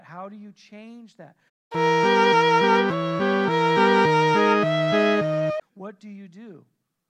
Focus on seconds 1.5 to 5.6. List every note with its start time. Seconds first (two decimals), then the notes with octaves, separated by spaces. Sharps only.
1.74 E3 A#4
2.03 G3 B3 G4
2.32 E3
2.61 G3 B3 G4
2.90 E3 C#5
3.19 G3 B3 G4
3.48 E3 A#4
3.76 G3 B3 G4
4.05 D#3
4.34 G#3 D#4 G#4 D#5
4.63 D#3 E5
4.92 G#3 D#4 G#4 D#5
5.21 D#3 D#5